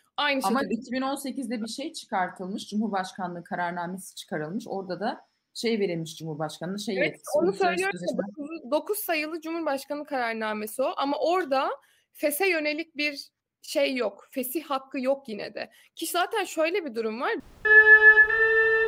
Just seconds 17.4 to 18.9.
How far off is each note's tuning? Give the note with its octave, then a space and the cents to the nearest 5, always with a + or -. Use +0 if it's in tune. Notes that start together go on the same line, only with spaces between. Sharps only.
A4 -35
A4 +20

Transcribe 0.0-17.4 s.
Aynı Ama şekilde. 2018'de bir şey çıkartılmış. Cumhurbaşkanlığı kararnamesi çıkarılmış. Orada da şey verilmiş Cumhurbaşkanı'na şey Evet, yetkisi. onu söylüyorum. sözleşme- 9 sayılı Cumhurbaşkanı kararnamesi o ama orada FES'e yönelik bir şey yok. Fesih hakkı yok yine de. Ki zaten şöyle bir durum var.